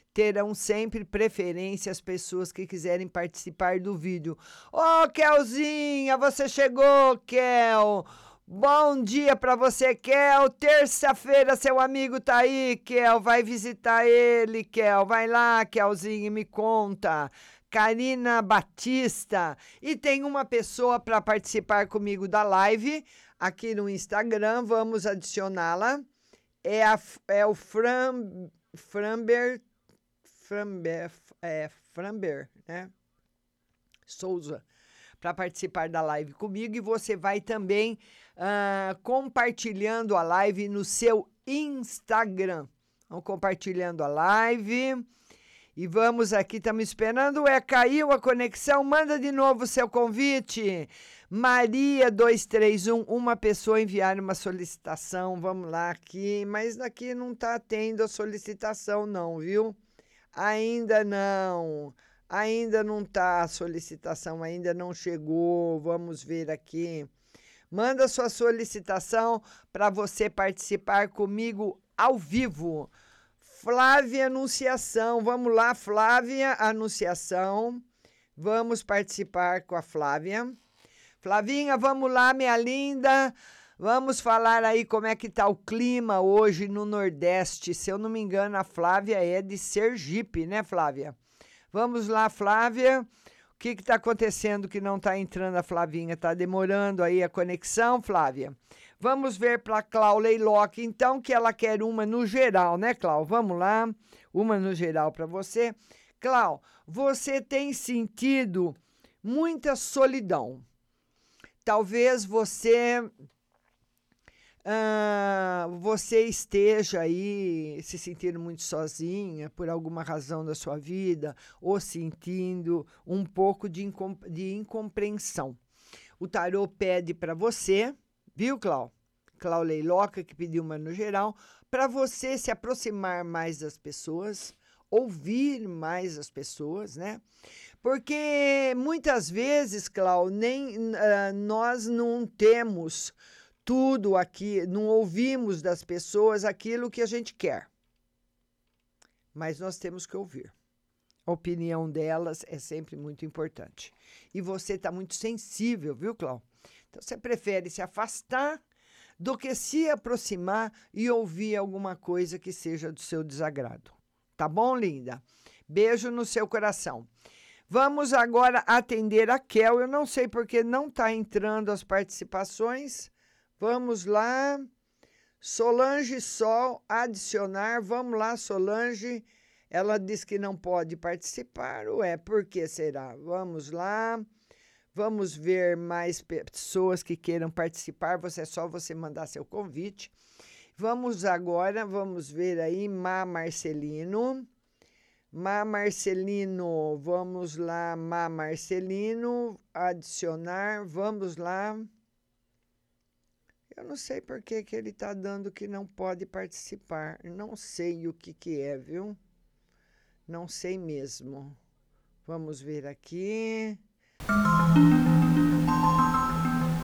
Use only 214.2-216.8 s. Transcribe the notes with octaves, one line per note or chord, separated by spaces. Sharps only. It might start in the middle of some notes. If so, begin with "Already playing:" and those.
G#3 D6 F6
E3 C6 E6
E3
D4
B3
E3
B3
D4
E3
B3 A5 C6
E3 A5 C6
B3 C6 E6
B3 C6 E6
E3
B3
E3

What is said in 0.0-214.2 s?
terão sempre preferência as pessoas que quiserem participar do vídeo. Ô, oh, Kelzinha, você chegou, Kel. Bom dia para você, Kel. Terça-feira seu amigo tá aí, Kel. Vai visitar ele, Kel. Vai lá, Kelzinho, me conta. Karina Batista. E tem uma pessoa para participar comigo da live aqui no Instagram. Vamos adicioná-la é, a, é o Fram, Framber, Framber, é, Framber, né? Souza, para participar da live comigo e você vai também uh, compartilhando a live no seu Instagram. Vão compartilhando a live. E vamos aqui, estamos esperando. É, caiu a conexão. Manda de novo o seu convite. Maria 231, uma pessoa enviar uma solicitação. Vamos lá aqui. Mas aqui não está tendo a solicitação, não, viu? Ainda não. Ainda não está a solicitação, ainda não chegou. Vamos ver aqui. Manda sua solicitação para você participar comigo ao vivo. Flávia Anunciação. Vamos lá, Flávia Anunciação. Vamos participar com a Flávia. Flavinha, vamos lá, minha linda. Vamos falar aí como é que tá o clima hoje no Nordeste. Se eu não me engano, a Flávia é de Sergipe, né, Flávia? Vamos lá, Flávia. O que está acontecendo que não está entrando a Flavinha? Está demorando aí a conexão, Flávia? Vamos ver para a Clau Leilock, então, que ela quer uma no geral, né, Clau? Vamos lá, uma no geral para você. Clau, você tem sentido muita solidão. Talvez você uh, você esteja aí se sentindo muito sozinha por alguma razão da sua vida ou sentindo um pouco de, incom de incompreensão. O tarô pede para você, viu, Clau? Clau Leiloca, que pediu uma no geral, para você se aproximar mais das pessoas, ouvir mais as pessoas, né? Porque muitas vezes, Clau, nem uh, nós não temos tudo aqui, não ouvimos das pessoas aquilo que a gente quer. Mas nós temos que ouvir. A opinião delas é sempre muito importante. E você está muito sensível, viu, Clau? Então você prefere se afastar do que se aproximar e ouvir alguma coisa que seja do seu desagrado. Tá bom, linda? Beijo no seu coração. Vamos agora atender a Kel. Eu não sei porque não está entrando as participações. Vamos lá. Solange Sol, adicionar. Vamos lá, Solange. Ela diz que não pode participar. Ué, por que será? Vamos lá. Vamos ver mais pessoas que queiram participar. Você é só você mandar seu convite. Vamos agora, vamos ver aí, Má Marcelino. Má Marcelino, vamos lá, Má Marcelino, adicionar, vamos lá. Eu não sei por que, que ele está dando que não pode participar. Não sei o que, que é, viu? Não sei mesmo. Vamos ver aqui.